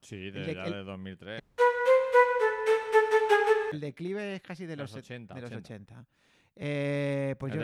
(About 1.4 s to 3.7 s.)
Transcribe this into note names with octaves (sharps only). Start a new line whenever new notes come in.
B4
C5
B4
A4
A4
A4
A4
G#4
A4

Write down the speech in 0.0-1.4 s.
Sí, de, de- ya el- de 2003.